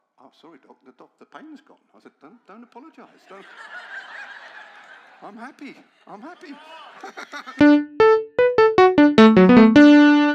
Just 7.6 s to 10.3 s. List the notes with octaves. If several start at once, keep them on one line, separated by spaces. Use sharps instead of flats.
D4
A4
B4
A4
F#4
D4
A3
F#3
B3
A3
D4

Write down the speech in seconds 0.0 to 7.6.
oh, sorry, doc, the, doc, the pain's gone. I said, don't, don't apologise. Don't. I'm happy. I'm happy.